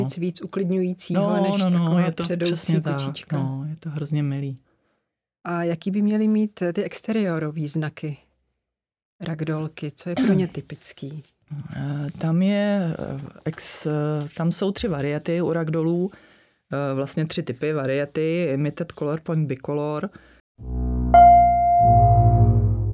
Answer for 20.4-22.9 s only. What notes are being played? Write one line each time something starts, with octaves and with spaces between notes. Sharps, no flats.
B1
F5
A#1 G#2